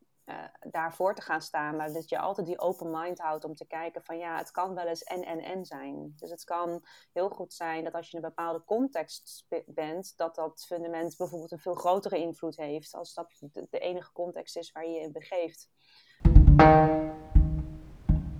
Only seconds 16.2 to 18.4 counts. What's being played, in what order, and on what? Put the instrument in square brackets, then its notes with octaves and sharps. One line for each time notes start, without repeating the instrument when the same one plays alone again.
[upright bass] E3
D#3
D3
D#3
D#3
D#3